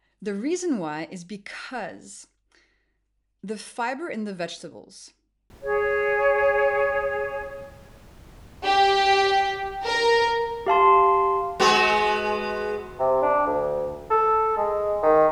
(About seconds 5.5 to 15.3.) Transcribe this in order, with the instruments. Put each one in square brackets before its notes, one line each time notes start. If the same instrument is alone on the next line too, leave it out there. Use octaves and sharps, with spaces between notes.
[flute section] G#4 C#5
[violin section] G4
A#4
[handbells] G4 F5 A5 C6
[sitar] G#3 B3 F#4
[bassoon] C3
D4
D2
A4
G#3
D#3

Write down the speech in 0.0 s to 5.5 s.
The reason why is because the fiber in the vegetables